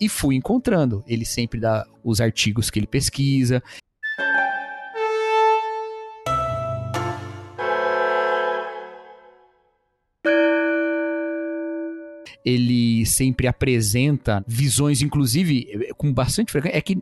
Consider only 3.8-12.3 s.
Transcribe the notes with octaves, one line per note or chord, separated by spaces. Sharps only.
A6
C#4 C5 A5 G6
G5 G#5
A4
C#2 C3 E5
G2 B2
D3 F4
F#3 A3 B4 C5 G#5
E4 D5 F#6 G#6 D7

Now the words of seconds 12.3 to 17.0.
ele sempre apresenta visões, inclusive, com bastante frequência. É que